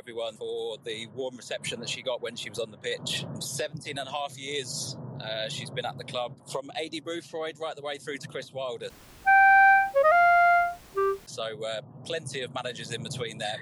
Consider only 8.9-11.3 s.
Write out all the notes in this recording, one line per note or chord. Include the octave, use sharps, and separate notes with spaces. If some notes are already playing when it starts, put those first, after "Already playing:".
G5
C#5
D#5
F5
G4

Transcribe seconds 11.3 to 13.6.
So uh, plenty of managers in between there.